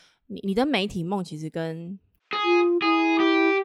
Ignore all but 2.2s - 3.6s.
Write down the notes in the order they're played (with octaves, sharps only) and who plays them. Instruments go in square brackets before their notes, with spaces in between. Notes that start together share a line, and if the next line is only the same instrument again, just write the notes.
[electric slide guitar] G#4
[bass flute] F4
[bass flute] E4 [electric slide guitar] G#4
[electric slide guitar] G4